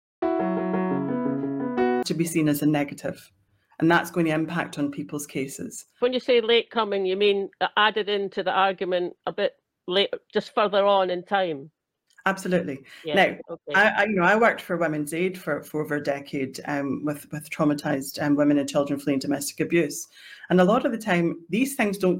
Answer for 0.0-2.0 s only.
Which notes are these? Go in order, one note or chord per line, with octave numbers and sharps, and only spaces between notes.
E4 F#4
F#3
F#3
F#3
C#3
B3
C#3
C#3
B3
B3 F#4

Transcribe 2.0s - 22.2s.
to be seen as a negative, and that's going to impact on people's cases. When you say late coming, you mean added into the argument a bit later, just further on in time. Absolutely. Yeah, now, okay. I, I, you know, I worked for Women's Aid for, for over a decade um, with with traumatized um, women and children fleeing domestic abuse, and a lot of the time, these things don't